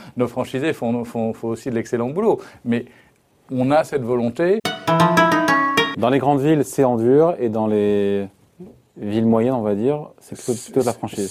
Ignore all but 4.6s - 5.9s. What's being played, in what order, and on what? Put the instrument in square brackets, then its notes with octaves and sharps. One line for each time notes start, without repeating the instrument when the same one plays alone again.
[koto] F#5
E3
F3
E4
D#4
C#4
A#4